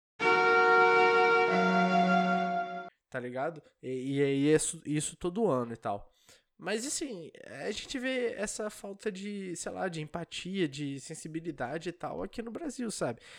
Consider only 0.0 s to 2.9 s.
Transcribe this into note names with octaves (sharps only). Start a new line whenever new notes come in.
F#4 A#4
F#3 F5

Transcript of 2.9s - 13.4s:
tá ligado? E, e aí é isso, isso todo ano e tal. Mas assim, a gente vê essa falta de, sei lá, de empatia, de sensibilidade e tal aqui no Brasil, sabe?